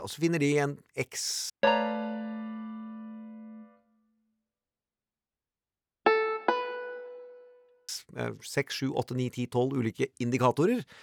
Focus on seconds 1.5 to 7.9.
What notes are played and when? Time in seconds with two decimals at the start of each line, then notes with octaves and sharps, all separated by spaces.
1.63 A3 B4 C#5 D5 F5 A5 A#5
6.06 A4
6.48 B4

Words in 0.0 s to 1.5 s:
Og så finner de en x